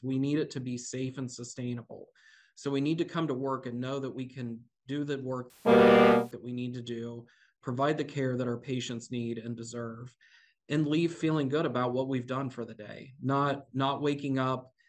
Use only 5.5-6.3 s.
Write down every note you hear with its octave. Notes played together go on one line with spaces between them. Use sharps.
B2 G3 A#3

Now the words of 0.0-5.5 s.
We need it to be safe and sustainable. So we need to come to work and know that we can do the work